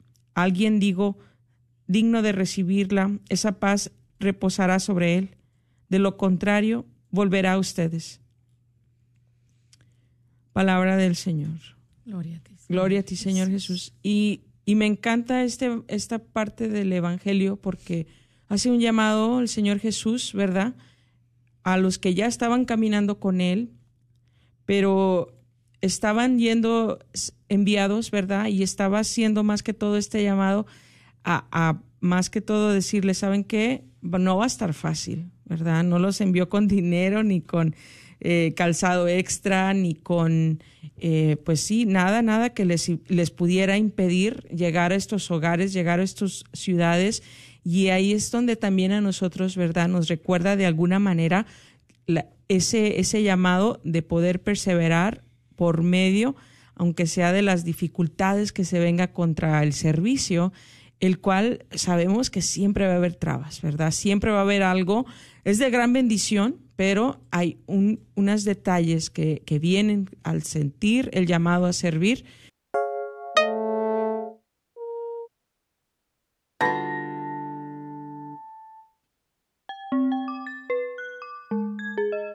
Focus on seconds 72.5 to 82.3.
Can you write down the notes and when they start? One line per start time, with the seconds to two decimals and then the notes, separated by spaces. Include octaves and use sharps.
72.74 G#4 C#5 F5
73.37 A3 D#5
74.77 A#4
76.61 B2 D3 G3 F4 A5 A#6
79.69 G5
79.92 C4
80.12 G5
80.28 D6
80.46 A6
80.70 B4
80.98 F#6
81.22 D6
81.51 G#3
81.79 G#6
81.98 G#4
82.12 D#5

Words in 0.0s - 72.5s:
alguien digo, digno de recibirla, esa paz reposará sobre él. De lo contrario, volverá a ustedes. Palabra del Señor. Gloria a ti. Señor. Gloria a ti, Señor Jesús. Y, y me encanta este, esta parte del Evangelio porque hace un llamado el Señor Jesús, ¿verdad? A los que ya estaban caminando con Él, pero estaban yendo enviados, ¿verdad? Y estaba haciendo más que todo este llamado a, a más que todo decirles, ¿saben qué? No va a estar fácil, ¿verdad? No los envió con dinero ni con eh, calzado extra, ni con, eh, pues sí, nada, nada que les, les pudiera impedir llegar a estos hogares, llegar a estas ciudades. Y ahí es donde también a nosotros, ¿verdad? Nos recuerda de alguna manera ese, ese llamado de poder perseverar por medio, aunque sea de las dificultades que se venga contra el servicio, el cual sabemos que siempre va a haber trabas, ¿verdad? Siempre va a haber algo. Es de gran bendición, pero hay un, unos detalles que, que vienen al sentir el llamado a servir,